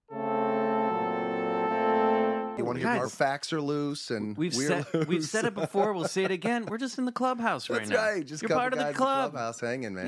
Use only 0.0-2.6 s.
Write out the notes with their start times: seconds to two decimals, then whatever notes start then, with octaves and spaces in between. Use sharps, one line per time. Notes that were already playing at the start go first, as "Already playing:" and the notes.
0.11 C#3 A3 C4 A4
0.90 A#2 F#3 C4
1.68 A#2 A3 C4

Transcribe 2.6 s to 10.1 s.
you want to Guys, our facts are loose, and We've said loose. we've said it before. We'll say it again. We're just in the clubhouse right That's now. right. Just You're part of the club. clubhouse hanging, man.